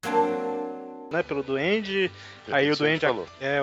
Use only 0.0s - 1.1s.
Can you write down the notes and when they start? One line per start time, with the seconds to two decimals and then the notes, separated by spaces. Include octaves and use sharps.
0.03 F#3 A#3 C4 D4 A5